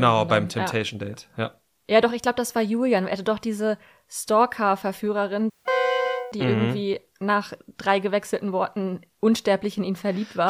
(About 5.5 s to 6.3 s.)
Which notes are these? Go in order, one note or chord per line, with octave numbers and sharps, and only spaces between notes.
B4 C5 F#5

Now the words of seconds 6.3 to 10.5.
die irgendwie nach drei gewechselten Worten unsterblich in ihn verliebt war.